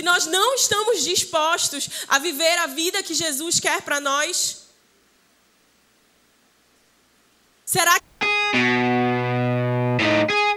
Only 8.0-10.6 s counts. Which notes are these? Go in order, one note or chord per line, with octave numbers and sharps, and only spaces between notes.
G#4
B2
A2 D#4
G#4